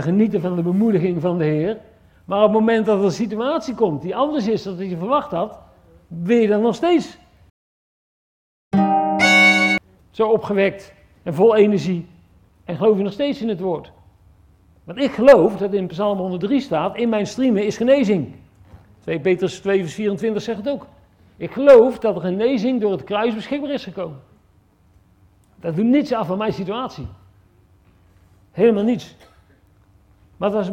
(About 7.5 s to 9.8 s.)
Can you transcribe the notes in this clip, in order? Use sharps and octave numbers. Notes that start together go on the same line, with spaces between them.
G3 D#4
C#5 F#5